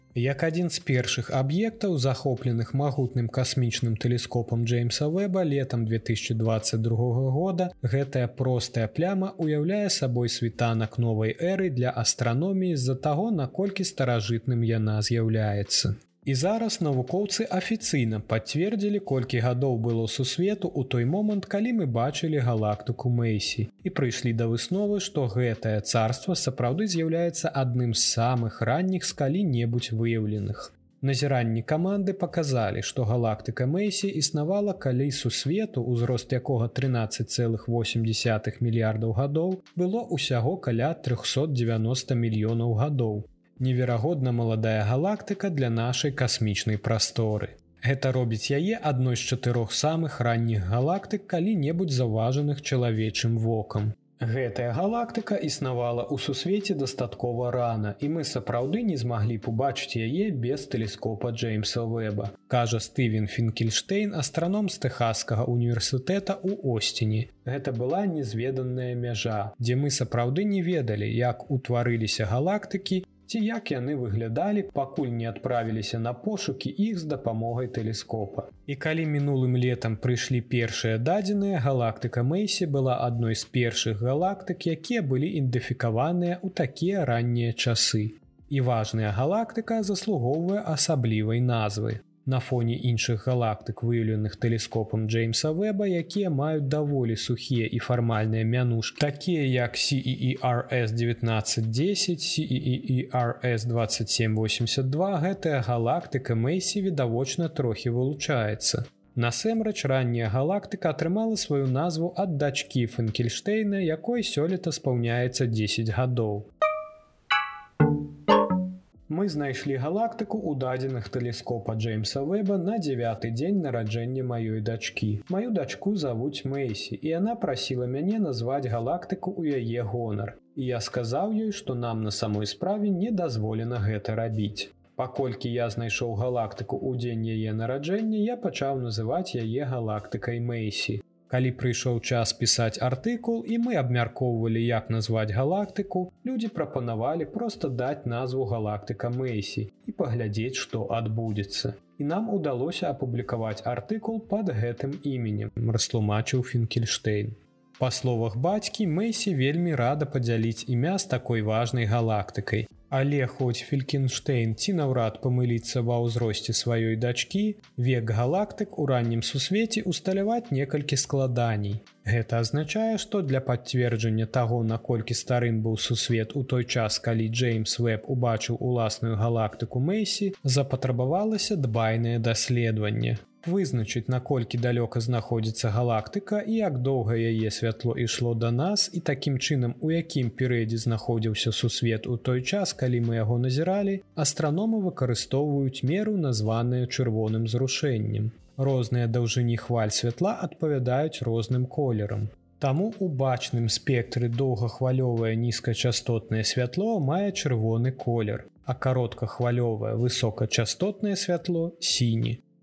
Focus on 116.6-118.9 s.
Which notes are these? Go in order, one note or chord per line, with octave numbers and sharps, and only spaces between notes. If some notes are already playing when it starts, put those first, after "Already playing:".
D#5 D6
G#5 C#6 D6 E6 F#6 B6
D#2 D3
G#3 D4 A#4 C5 C#5
F#2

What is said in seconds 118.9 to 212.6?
Мы знайшлі галактыку ў дадзеных тэлескопа Джеймса Вэба на девяты дзень нараджэння маёй дачкі. Маю дачку завуць Мэйсі і яна прасіла мяне назваць галактыку ў яе гонар. І я сказаў ёй, што нам на самой справе не дазволена гэта рабіць. Паколькі я знайшоў галактыку ў дзень яе нараджэння, я пачаў называць яе галактыкай Мэйсі. Калі прыйшоў час пісаць артыкул і мы абмяркоўвалі, як назваць галактыку, людзі прапанавалі проста даць назву галактыка Мэйсі і паглядзець, што адбудзецца. І нам удалося апублікаваць артыкул пад гэтым іменем, растлумачыў Фінкельштейн. Па словах бацькі Мэйсі вельмі рада падзяліць імя з такой важнай галактыкай. Але хоць Фелькенштейн ці наўрад памыліцца ва ўзросце сваёй дачкі, век галактык у раннім сусвеце усталяваць некалькі складаней. Гэта азначае, што для пацверджання таго, наколькі старым быў сусвет у той час, калі Джеймс Веб убачыў уласную галактыку Мэйсі, запатрабавалася дбайнае даследаванне вызначыць наколькі далёка знаходзіцца галактыка і як доўга яе святло ішло да нас і такім чынам у якім перыядзе знаходзіўся сусвет у той час калі мы яго назіралі астраномы выкарыстоўваюць меру названую чырвоным зрушэннем. Розныя даўжыні хваль святла адпавядаюць розным колерам. Таму у бачным спектры доўгахвалёвае нізкачастотнае святло мае чырвоны колер, а кароткахвалёвае высокачастотнае святло сіні